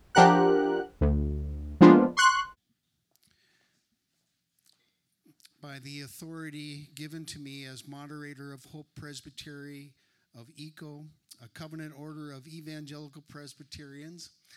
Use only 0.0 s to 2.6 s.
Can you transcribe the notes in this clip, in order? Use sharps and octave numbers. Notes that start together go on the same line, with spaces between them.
F3 D4 G4 A#4 F#5 F#6
D2
F3 G#3 A#3 B3 D4 F4
C6 C#6 F#6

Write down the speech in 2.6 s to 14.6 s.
By the authority given to me as moderator of Hope Presbytery of ECO, a covenant order of evangelical Presbyterians,